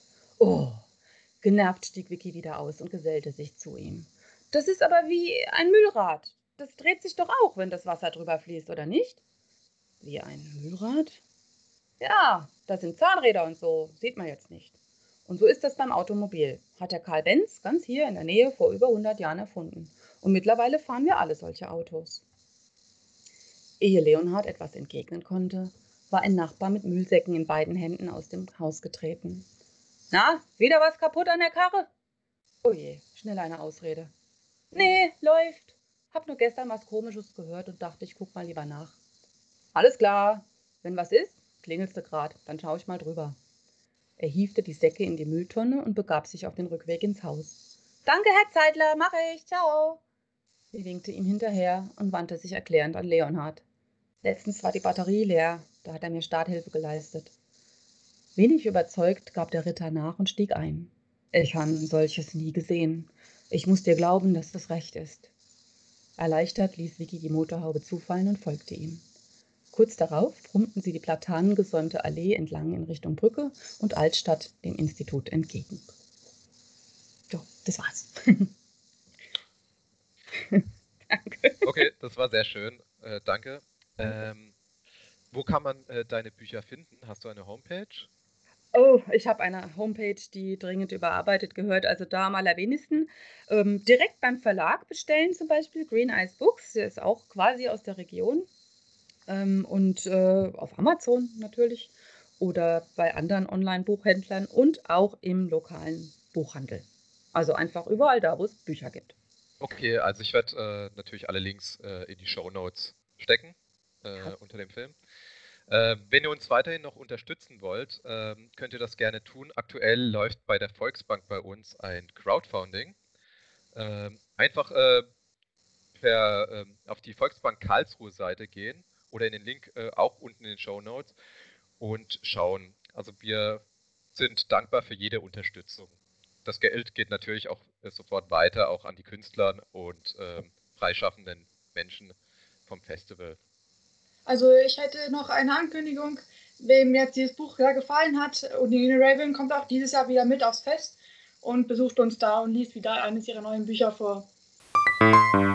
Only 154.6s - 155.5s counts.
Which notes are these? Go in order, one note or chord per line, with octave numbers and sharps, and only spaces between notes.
D6
B6
A2
C6
G2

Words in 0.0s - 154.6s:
Oh! Genervt stieg Vicky wieder aus und gesellte sich zu ihm. Das ist aber wie ein Mühlrad. Das dreht sich doch auch, wenn das Wasser drüber fließt, oder nicht? Wie ein Mühlrad? Ja, da sind Zahnräder und so, sieht man jetzt nicht. Und so ist das beim Automobil. Hat der Karl Benz ganz hier in der Nähe vor über 100 Jahren erfunden. Und mittlerweile fahren wir alle solche Autos. Ehe Leonhard etwas entgegnen konnte, war ein Nachbar mit Müllsäcken in beiden Händen aus dem Haus getreten. Na, wieder was kaputt an der Karre? Oh je, schnell eine Ausrede. Nee, läuft. Hab nur gestern was Komisches gehört und dachte, ich guck mal lieber nach. Alles klar. Wenn was ist, klingelst du grad, dann schau ich mal drüber. Er hiefte die Säcke in die Mülltonne und begab sich auf den Rückweg ins Haus. Danke, Herr Zeitler, mache ich. Ciao. Sie winkte ihm hinterher und wandte sich erklärend an Leonhard. Letztens war die Batterie leer, da hat er mir Starthilfe geleistet. Wenig überzeugt gab der Ritter nach und stieg ein. Ich habe solches nie gesehen. Ich muss dir glauben, dass das recht ist. Erleichtert ließ Vicky die Motorhaube zufallen und folgte ihm. Kurz darauf brummten sie die platanengesonnte Allee entlang in Richtung Brücke und Altstadt dem Institut entgegen. So, das war's. danke. Okay, das war sehr schön. Äh, danke. Ähm, wo kann man äh, deine Bücher finden? Hast du eine Homepage? Oh, ich habe eine Homepage, die dringend überarbeitet gehört, also da am allerwenigsten. Ähm, direkt beim Verlag bestellen zum Beispiel, Green Eyes Books, der ist auch quasi aus der Region ähm, und äh, auf Amazon natürlich oder bei anderen Online-Buchhändlern und auch im lokalen Buchhandel. Also einfach überall da, wo es Bücher gibt. Okay, also ich werde äh, natürlich alle Links äh, in die Show Notes stecken äh, unter dem Film. Äh, wenn ihr uns weiterhin noch unterstützen wollt, ähm, könnt ihr das gerne tun. Aktuell läuft bei der Volksbank bei uns ein Crowdfunding. Ähm, einfach äh, per, ähm, auf die Volksbank Karlsruhe Seite gehen oder in den Link äh, auch unten in den Show Notes und schauen. Also wir sind dankbar für jede Unterstützung. Das Geld geht natürlich auch äh, sofort weiter, auch an die Künstler und äh, freischaffenden Menschen vom Festival. Also ich hätte noch eine Ankündigung, wem jetzt dieses Buch sehr gefallen hat. Undine Raven kommt auch dieses Jahr wieder mit aufs Fest und besucht uns da und liest wieder eines ihrer neuen Bücher vor.